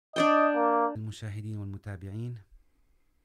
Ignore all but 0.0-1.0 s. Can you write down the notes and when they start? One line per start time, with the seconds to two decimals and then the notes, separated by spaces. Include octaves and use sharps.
0.16 D4 D5 D#5 G5
0.55 A#3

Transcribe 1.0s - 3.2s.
المشاهدين والمتابعين،